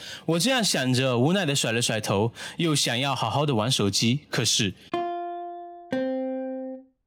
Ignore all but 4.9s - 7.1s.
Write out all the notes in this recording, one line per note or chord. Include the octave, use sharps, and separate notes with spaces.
F4
C4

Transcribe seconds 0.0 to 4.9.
我这样想着，无奈的甩了甩头，又想要好好的玩手机，可是